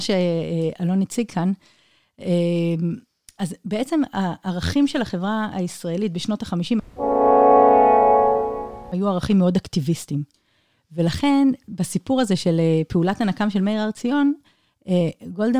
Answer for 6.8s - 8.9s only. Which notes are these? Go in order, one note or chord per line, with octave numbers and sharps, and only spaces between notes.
C#3 A3 B3 C#4 F#4